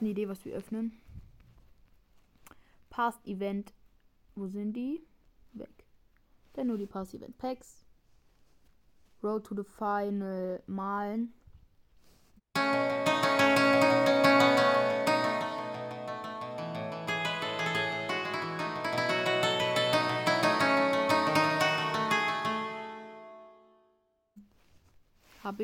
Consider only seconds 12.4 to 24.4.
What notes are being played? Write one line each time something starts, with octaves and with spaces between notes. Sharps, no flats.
A3 C#4
B2
B2
A3 D#4
A3 C#4
A3 C#4
B2 C#4
B2
D#4
B2
B2 C#4
A3 C#4
B2 B3
A3 C#4
B2
B2
B2 D#4
A3
A3
B2
B2
B2
A3
A3
B2
E3
A2
E3
E3 G#4
G#3 B4
A2 A4
E3 G#4
A4
A2 G#4
A2
G#3 F#4
G#3
E4
E3
A3 D#4
B2
E4
B2
E4
F#3 F#4
B2 F#4
F#3 A4
B2 B4
B2 A4
A3 D#4
B2
F#3 E4
A3 D#4
A3 C#4
A3
A3
A3 D#4
D#3
D#4
A3
D#3 F#4
A3
A3
A3 G#4
A3
A3